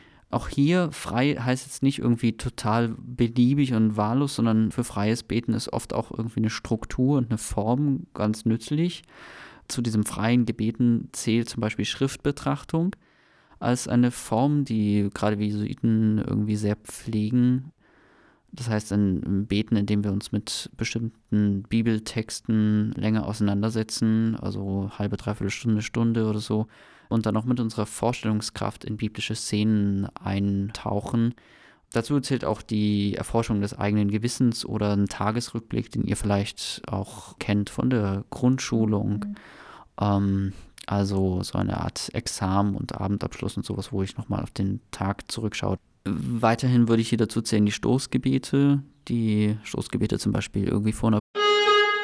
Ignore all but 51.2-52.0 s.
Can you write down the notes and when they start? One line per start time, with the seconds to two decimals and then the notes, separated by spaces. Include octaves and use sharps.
51.37 G#4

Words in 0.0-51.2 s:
auch hier frei heißt jetzt nicht irgendwie total beliebig und wahllos, sondern für freies Beten ist oft auch irgendwie eine Struktur und eine Form ganz nützlich. Zu diesem freien Gebeten zählt zum Beispiel Schriftbetrachtung als eine Form, die gerade wie Jesuiten irgendwie sehr pflegen. Das heißt, ein Beten, in dem wir uns mit bestimmten Bibeltexten länger auseinandersetzen, also halbe, dreiviertel Stunde, Stunde oder so, und dann noch mit unserer Vorstellungskraft in biblische Szenen eintauchen. Dazu zählt auch die Erforschung des eigenen Gewissens oder ein Tagesrückblick, den ihr vielleicht auch kennt von der Grundschulung. Mhm. Ähm, also so eine Art Examen und Abendabschluss und sowas, wo ich nochmal auf den Tag zurückschaue. Weiterhin würde ich hier dazu zählen die Stoßgebete, die Stoßgebete zum Beispiel irgendwie vor einer